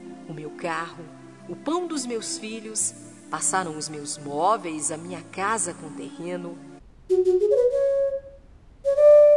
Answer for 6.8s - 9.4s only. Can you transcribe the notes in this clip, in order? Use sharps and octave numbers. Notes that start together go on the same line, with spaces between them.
F#4
F#4
G#4
C#5
B4
C#5
C#5
D5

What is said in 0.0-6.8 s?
o meu carro, o pão dos meus filhos, passaram os meus móveis, a minha casa com terreno,